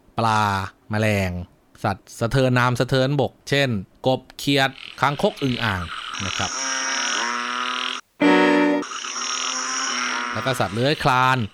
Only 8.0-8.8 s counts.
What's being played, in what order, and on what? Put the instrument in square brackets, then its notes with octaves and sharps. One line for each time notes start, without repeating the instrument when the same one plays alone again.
[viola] F#3 [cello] B3 A#4 [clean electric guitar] D4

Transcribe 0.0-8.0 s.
ปลาแมลงสัตว์สะเทินน้ำสะเทินบก เช่นกบเขียดคางคกอึ่งอ่างนะครับ